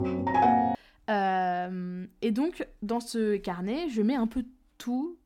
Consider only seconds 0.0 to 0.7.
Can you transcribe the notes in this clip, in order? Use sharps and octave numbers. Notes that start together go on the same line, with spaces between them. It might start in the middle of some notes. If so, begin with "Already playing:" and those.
Already playing: F#2 C4
F#2
A#5
G#5
A#3 F#5